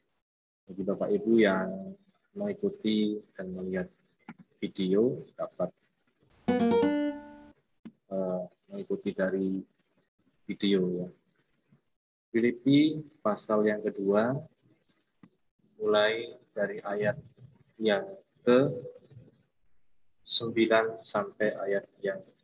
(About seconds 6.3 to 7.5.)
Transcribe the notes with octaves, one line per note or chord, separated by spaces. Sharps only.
B3
A#3
A#4
D4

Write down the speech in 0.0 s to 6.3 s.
Bagi Bapak Ibu yang mengikuti dan melihat video dapat